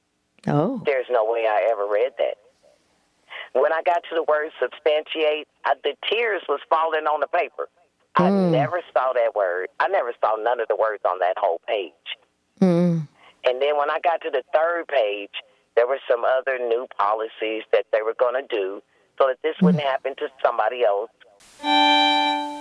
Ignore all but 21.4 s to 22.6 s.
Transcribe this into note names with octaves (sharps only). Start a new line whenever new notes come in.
D4 G5